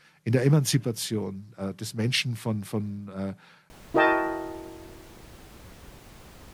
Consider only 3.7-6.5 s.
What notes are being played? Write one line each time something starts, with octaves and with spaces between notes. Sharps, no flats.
E4 F#4 A#4 D#5 G5 A5